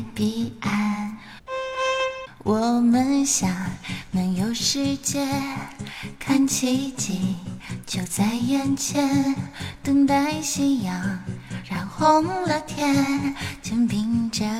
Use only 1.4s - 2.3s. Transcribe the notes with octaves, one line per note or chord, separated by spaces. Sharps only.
C5
C5